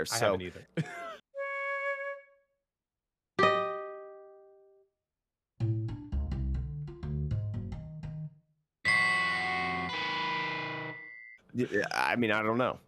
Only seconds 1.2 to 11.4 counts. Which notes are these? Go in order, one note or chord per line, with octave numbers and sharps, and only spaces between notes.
C#5
G4 D#5
A2
D4
C#2
C2
D3
F4
D2
G#2
F#1
D#3
D#3
F2 F#4 B6 C7
D#3 B4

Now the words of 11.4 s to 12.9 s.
I mean, I don't know.